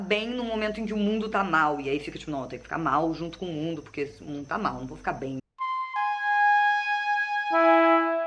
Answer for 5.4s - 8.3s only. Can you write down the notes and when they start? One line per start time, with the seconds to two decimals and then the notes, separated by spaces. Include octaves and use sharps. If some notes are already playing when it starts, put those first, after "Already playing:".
5.60 C6
5.96 G#5
7.53 E4